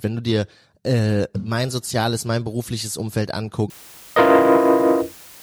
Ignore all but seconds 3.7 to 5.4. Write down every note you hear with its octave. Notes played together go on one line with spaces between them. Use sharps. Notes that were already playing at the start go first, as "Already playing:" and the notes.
C#4 E4 F4 A#4 B4 D#5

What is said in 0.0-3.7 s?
Wenn du dir äh, mein soziales, mein berufliches Umfeld anguckst.